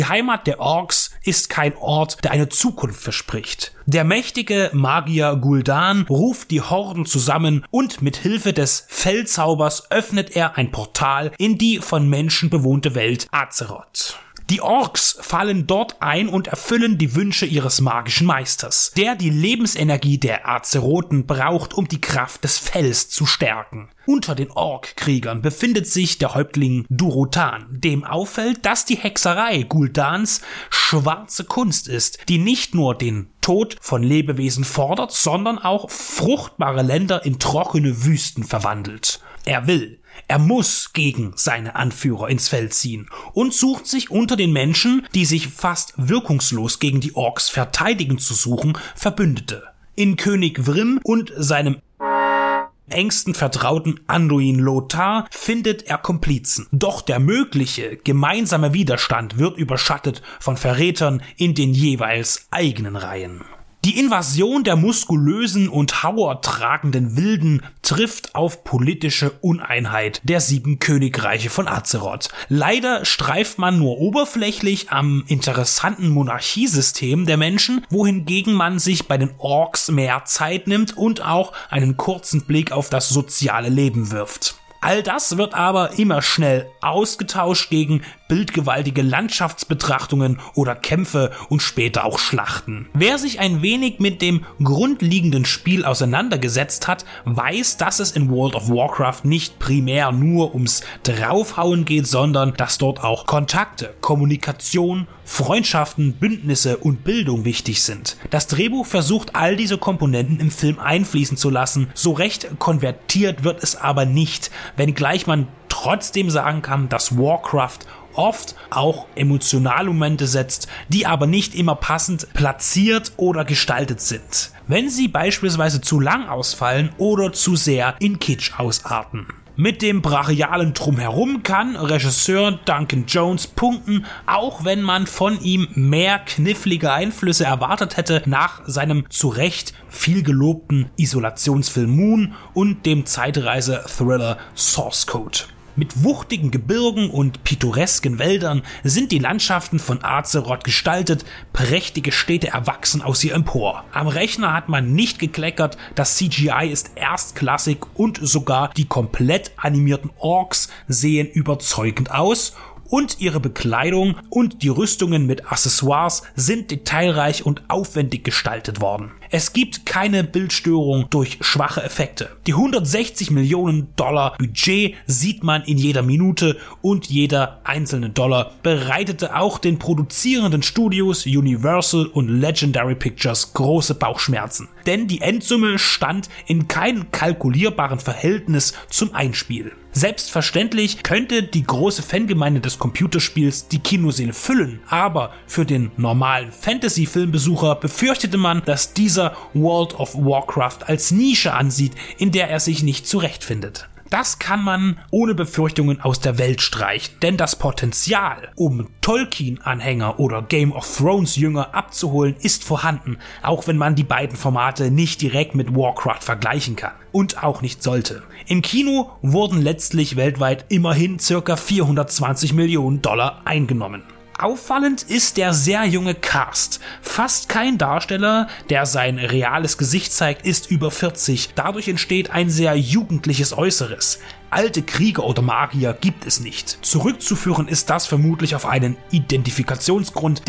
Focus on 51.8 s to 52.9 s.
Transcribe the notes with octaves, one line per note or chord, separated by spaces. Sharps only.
G#3 C#4 A#5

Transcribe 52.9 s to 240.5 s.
engsten Vertrauten Anduin Lothar findet er Komplizen. Doch der mögliche gemeinsame Widerstand wird überschattet von Verrätern in den jeweils eigenen Reihen. Die Invasion der muskulösen und hauertragenden Wilden trifft auf politische Uneinheit der sieben Königreiche von Azeroth. Leider streift man nur oberflächlich am interessanten Monarchiesystem der Menschen, wohingegen man sich bei den Orks mehr Zeit nimmt und auch einen kurzen Blick auf das soziale Leben wirft. All das wird aber immer schnell ausgetauscht gegen bildgewaltige Landschaftsbetrachtungen oder Kämpfe und später auch Schlachten. Wer sich ein wenig mit dem grundlegenden Spiel auseinandergesetzt hat, weiß, dass es in World of Warcraft nicht primär nur ums Draufhauen geht, sondern dass dort auch Kontakte, Kommunikation, Freundschaften, Bündnisse und Bildung wichtig sind. Das Drehbuch versucht all diese Komponenten im Film einfließen zu lassen, so recht konvertiert wird es aber nicht, wenngleich man trotzdem sagen kann, dass Warcraft oft auch emotionale Momente setzt, die aber nicht immer passend platziert oder gestaltet sind. Wenn sie beispielsweise zu lang ausfallen oder zu sehr in Kitsch ausarten. Mit dem brachialen Drumherum kann Regisseur Duncan Jones punkten, auch wenn man von ihm mehr knifflige Einflüsse erwartet hätte nach seinem zu Recht viel gelobten Isolationsfilm Moon und dem Zeitreise-Thriller Source Code. Mit wuchtigen Gebirgen und pittoresken Wäldern sind die Landschaften von Azeroth gestaltet, prächtige Städte erwachsen aus ihr empor. Am Rechner hat man nicht gekleckert, das CGI ist erstklassig und sogar die komplett animierten Orks sehen überzeugend aus und ihre Bekleidung und die Rüstungen mit Accessoires sind detailreich und aufwendig gestaltet worden. Es gibt keine Bildstörung durch schwache Effekte. Die 160 Millionen Dollar Budget sieht man in jeder Minute und jeder einzelne Dollar bereitete auch den produzierenden Studios Universal und Legendary Pictures große Bauchschmerzen. Denn die Endsumme stand in keinem kalkulierbaren Verhältnis zum Einspiel. Selbstverständlich könnte die große Fangemeinde des Computerspiels die Kinoseele füllen, aber für den normalen Fantasy-Filmbesucher befürchtete man, dass dieser World of Warcraft als Nische ansieht, in der er sich nicht zurechtfindet. Das kann man ohne Befürchtungen aus der Welt streichen, denn das Potenzial, um Tolkien-Anhänger oder Game of Thrones-Jünger abzuholen, ist vorhanden, auch wenn man die beiden Formate nicht direkt mit Warcraft vergleichen kann und auch nicht sollte. Im Kino wurden letztlich weltweit immerhin ca. 420 Millionen Dollar eingenommen. Auffallend ist der sehr junge Cast. Fast kein Darsteller, der sein reales Gesicht zeigt, ist über 40. Dadurch entsteht ein sehr jugendliches Äußeres. Alte Krieger oder Magier gibt es nicht. Zurückzuführen ist das vermutlich auf einen Identifikationsgrund,